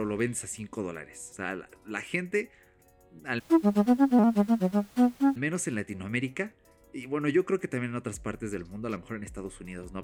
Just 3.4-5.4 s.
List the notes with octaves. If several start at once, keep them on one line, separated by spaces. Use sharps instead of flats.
E4
G#3
G#3
B3
C#4
B3
G#3
A#3
G#3
A#3
F#3
G#3
B3
C#4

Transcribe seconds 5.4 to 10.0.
menos en Latinoamérica, y bueno, yo creo que también en otras partes del mundo, a lo mejor en Estados Unidos no,